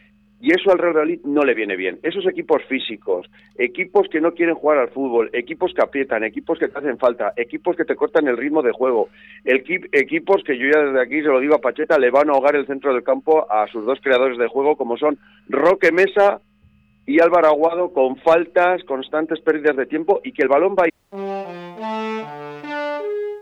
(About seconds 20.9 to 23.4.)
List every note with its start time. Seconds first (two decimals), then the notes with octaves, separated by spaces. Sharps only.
21.13 G3
21.45 F3
21.77 A3
22.22 D3
22.64 D4
23.00 G#4